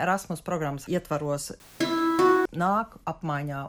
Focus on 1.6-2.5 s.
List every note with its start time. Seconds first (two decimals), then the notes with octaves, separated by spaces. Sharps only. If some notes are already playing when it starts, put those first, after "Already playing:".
1.80 E4
2.19 F#4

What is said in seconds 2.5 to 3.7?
nāk apmaiņā